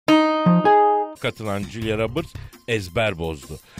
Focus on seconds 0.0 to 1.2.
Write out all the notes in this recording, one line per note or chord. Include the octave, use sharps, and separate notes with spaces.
D#4
F3
G#4 G#5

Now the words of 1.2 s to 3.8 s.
katılan Julia Roberts ezber bozdu.